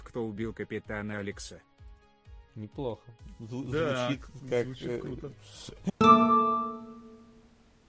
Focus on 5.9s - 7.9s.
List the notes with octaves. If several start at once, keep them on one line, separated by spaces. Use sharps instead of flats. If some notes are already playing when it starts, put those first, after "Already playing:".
A3 A#3 A4 D6 E6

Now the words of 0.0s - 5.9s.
«Кто убил капитана Алекса». Неплохо. Зв- да, звучит как, звучит э, круто.